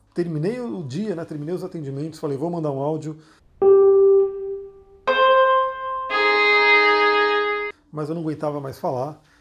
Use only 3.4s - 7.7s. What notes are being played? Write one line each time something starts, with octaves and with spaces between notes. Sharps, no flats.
G4
C5
D#4 G#4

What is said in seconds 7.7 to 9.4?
mas eu não aguentava mais falar,